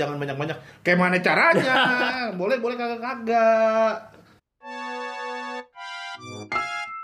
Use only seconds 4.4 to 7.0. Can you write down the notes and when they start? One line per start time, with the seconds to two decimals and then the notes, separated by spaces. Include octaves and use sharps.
4.63 B3 C#5 A5
5.75 F5 G5 B5
6.17 G#2 B2 D6
6.52 F5 G#5 E6 F6 C7